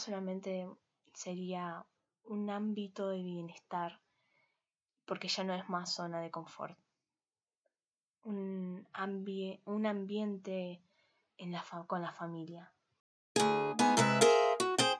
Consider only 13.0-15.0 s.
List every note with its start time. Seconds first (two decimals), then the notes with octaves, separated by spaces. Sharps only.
13.36 D2 G#4
13.79 G#2 B3 G#4 G#5
13.97 C3 G#3 B4 E5
14.21 G#4 A#4 C5 E5 F5
14.60 F#4
14.78 G#4 C5 G5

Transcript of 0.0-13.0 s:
solamente sería un ámbito de bienestar, porque ya no es más zona de confort. Un, un ambiente en la con la familia,